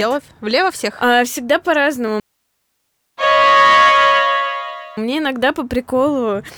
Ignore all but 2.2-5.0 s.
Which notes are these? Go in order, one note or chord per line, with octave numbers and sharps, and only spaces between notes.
C#5 D#5 F5 B5